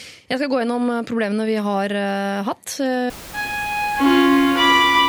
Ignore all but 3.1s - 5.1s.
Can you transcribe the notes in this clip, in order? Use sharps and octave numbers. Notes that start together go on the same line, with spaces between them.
G#5
C#4 F4
B5 D6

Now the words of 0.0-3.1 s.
Jeg skal gå gjennom problemene vi har hatt.